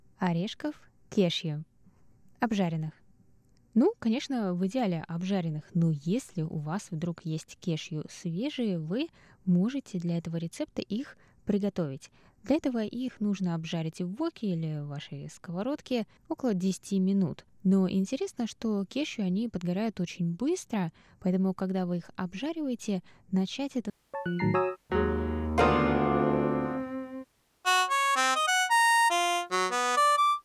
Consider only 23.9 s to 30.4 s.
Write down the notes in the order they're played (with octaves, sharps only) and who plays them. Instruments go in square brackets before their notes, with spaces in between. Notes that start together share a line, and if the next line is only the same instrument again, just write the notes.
[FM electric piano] C#5 A5
F3 F#6
A2 D#3 F#3 A5 A#5 C7
F#4 C#5 G#5 A#5 D#6 E6
[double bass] D#2 [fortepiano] F#3 G#3
[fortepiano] G#1 A#4 C5 [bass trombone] D2 [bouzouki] B3 D4 F4
[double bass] C4
[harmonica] F#4
C#5
C4
D#5
F#5
A#5
F4
F#3
B3
D5
D6